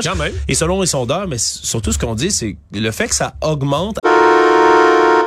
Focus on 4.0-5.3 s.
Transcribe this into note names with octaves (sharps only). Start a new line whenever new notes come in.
D#4 F4 F#4 A4 A#4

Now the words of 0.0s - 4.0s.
Ouais, quand même. Et selon les sondeurs, mais surtout ce qu'on dit, c'est le fait que ça augmente